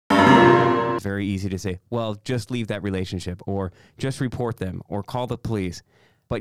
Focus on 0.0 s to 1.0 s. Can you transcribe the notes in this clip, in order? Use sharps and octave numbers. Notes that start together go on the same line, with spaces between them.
G2
F#2
C3
A#2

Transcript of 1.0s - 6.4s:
very easy to say, "Well, just leave that relationship or just report them or call the police." But